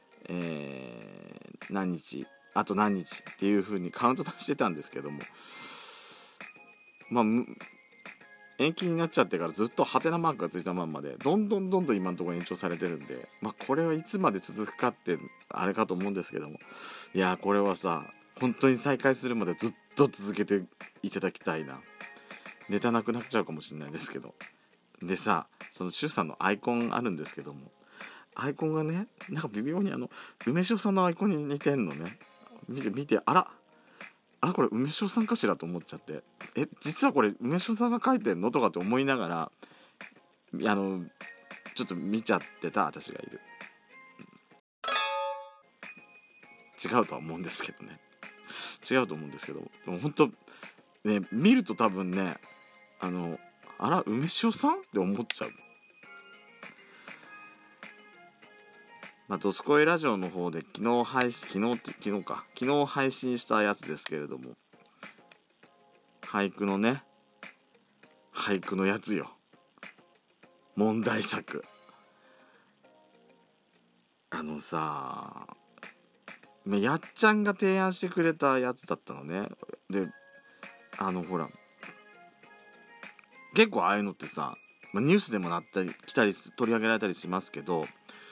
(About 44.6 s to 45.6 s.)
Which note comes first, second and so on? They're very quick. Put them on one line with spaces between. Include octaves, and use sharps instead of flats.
E6 C#5 D#6 A5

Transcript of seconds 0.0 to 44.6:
えー、何日あと何日っていう風にカウントダウンしてたんですけどもまあ延期になっちゃってからずっとハテナマークがついたまんまでどんどんどんどん今のところ延長されてるんでまあこれはいつまで続くかってあれかと思うんですけどもいやこれはさ本当に再開するまでずっと続けていただきたいな。ネタなくなっちゃうかもしれないですけど。でさその周さんのアイコンあるんですけども。アイコンがねなんか微妙にあの梅塩さんのアイコンに似てんのね。見て見てあらあこれ梅塩さんかしらと思っちゃって。え実はこれ梅塩さんが書いてんの？とかって思いながらあのちょっと見ちゃってた私がいる。